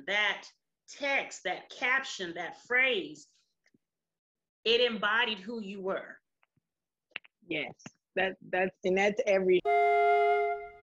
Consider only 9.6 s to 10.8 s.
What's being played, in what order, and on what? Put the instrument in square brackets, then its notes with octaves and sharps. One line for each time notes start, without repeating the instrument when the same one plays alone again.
[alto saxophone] G#4 [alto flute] F5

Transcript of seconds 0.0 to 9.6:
that text, that caption, that phrase, it embodied who you were. Yes, that that's and that's every